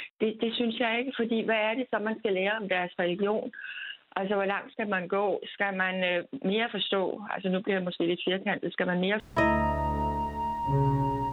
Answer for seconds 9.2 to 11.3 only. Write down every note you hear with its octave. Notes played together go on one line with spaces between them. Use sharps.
D2 A3 E4 D#5 A#5
B1 C#3 C#4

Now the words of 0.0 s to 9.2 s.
det, det synes jeg ikke, fordi hvad er det så, man skal lære om deres religion? Altså, hvor langt skal man gå? Skal man øh, mere forstå, altså nu bliver jeg måske lidt firkantet, skal man mere